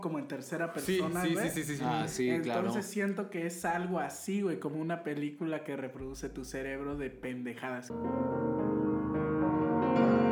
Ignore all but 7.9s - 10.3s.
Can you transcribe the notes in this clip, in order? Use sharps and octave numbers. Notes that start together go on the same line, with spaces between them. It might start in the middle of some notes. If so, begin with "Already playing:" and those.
Already playing: F1 A#3
F1 C4
C#4
C4
D#3 A#3
D#3 G#3
D#2
D#3
F#1 F#3
A#3
F#1
C4
F#1 A#3
G#3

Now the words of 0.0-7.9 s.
como en tercera Sí, persona, sí, güey. sí, sí, sí, sí. Ah, sí, Entonces claro. siento que es algo así, güey, como una película que reproduce tu cerebro de pendejadas